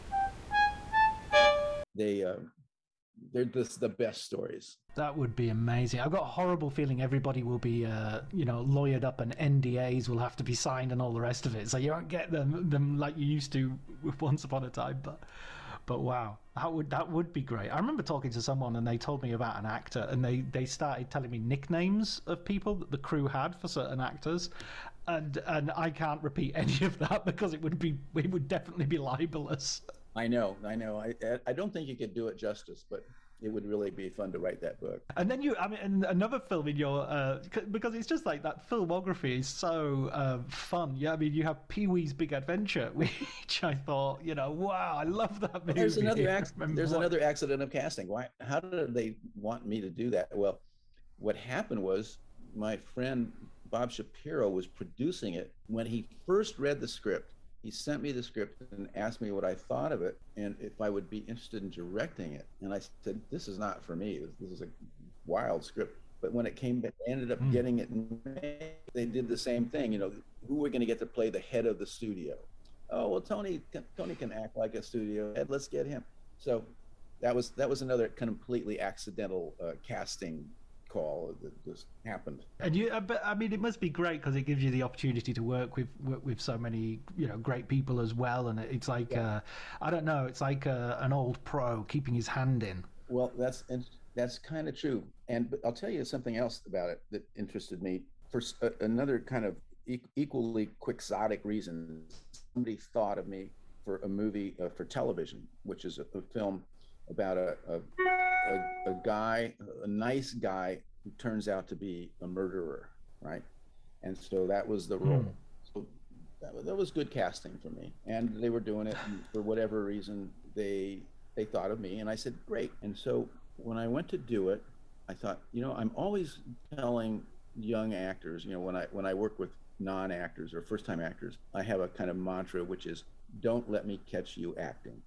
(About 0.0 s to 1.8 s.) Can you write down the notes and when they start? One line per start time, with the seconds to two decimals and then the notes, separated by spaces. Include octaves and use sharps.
0.12 G5
0.53 G#5
0.93 A5
1.33 D5 G#5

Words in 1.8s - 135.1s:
They uh, they're just the best stories That would be amazing. I've got a horrible feeling everybody will be, uh, you know, lawyered up and NDAs will have to be signed and all the rest of it. So you won't get them them like you used to Once Upon a Time. But, but wow, that would that would be great. I remember talking to someone and they told me about an actor and they they started telling me nicknames of people that the crew had for certain actors, and and I can't repeat any of that because it would be it would definitely be libelous. I know i know. I i don't think you could do it justice but it would really be fun to write that book. And then you, I mean, another film in your, uh, c- because it's just like that filmography is so uh, fun. Yeah, I mean, you have Pee Wee's Big Adventure, which I thought, you know, wow, I love that movie. there's another I ac- remember there's what- another accident of casting. Why how did they want me to do that? Well what happened was my friend bob shapiro was producing it when he first read the script he sent me the script and asked me what i thought of it and if i would be interested in directing it. And i said this is not for me. This is a wild script. But when it came back they ended up getting it made. they did the same thing you know who are going to get to play the head of the studio? Oh well tony tony can act like a studio head. Let's get him. So that was that was another completely accidental uh, casting call that just happened And you, uh, but I mean, it must be great because it gives you the opportunity to work with with, with so many, you know, great people as well. And it's like, uh, I don't know, it's like uh, an old pro keeping his hand in. well that's and that's kind of true and but i'll tell you something else about it that interested me for a- another kind of e- equally quixotic reason somebody thought of me for a movie uh, for television which is a, a film about a, a a, a guy a nice guy who turns out to be a murderer right? And so that was the role. Hmm. So that, that was good casting for me. And they were doing it and for whatever reason they they thought of me. And i said great. And so when i went to do it i thought you know i'm always telling young actors you know when i when i work with non-actors or first time actors i have a kind of mantra which is don't let me catch you acting.